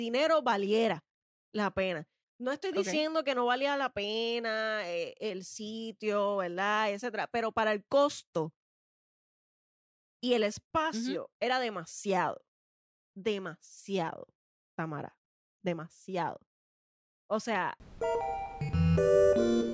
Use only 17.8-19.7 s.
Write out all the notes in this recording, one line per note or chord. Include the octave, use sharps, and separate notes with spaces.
A#4 E5 A#5
G5
D3
F2 E3
G4 B4 D5
A#3 F4 A#4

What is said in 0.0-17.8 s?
dinero valiera la pena. No estoy diciendo que no valía la pena eh, el sitio, ¿verdad? Etcétera. Pero para el costo y el espacio era demasiado. Demasiado, Tamara. Demasiado. O sea,